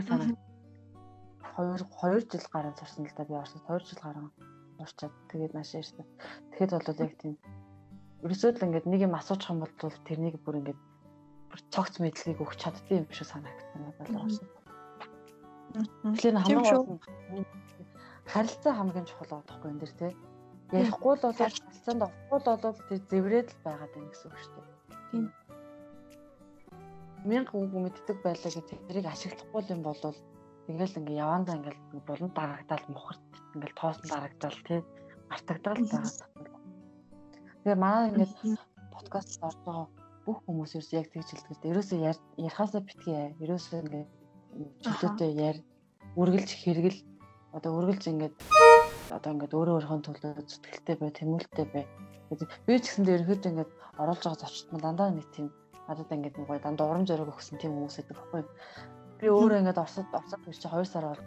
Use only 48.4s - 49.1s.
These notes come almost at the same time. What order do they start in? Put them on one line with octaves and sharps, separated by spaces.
D#6 D#5 A#4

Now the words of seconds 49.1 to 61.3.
одоо ингээд өөрөө өөрийнхөө төлөө зүтгэлтэй бай, тэмүүлэлтэй бай. Би ч гэсэндээ ерөөхдөө ингээд оруулж байгаа зочд маань дандаа нэг тийм надад ингээд нэг гоё дандаа урам зориг өгсөн тийм хүмүүс байдаг байхгүй юу. Би өөрөө ингээд Оросд Оросд гэж чи 2 сар болж